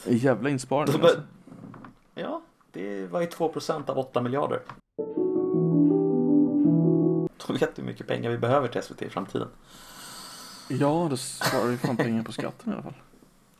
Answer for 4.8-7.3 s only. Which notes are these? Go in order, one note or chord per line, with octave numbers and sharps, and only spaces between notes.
A4
F#4
F#4
E3
D4
G4
B3
D4
D4
E3
F#4
F#4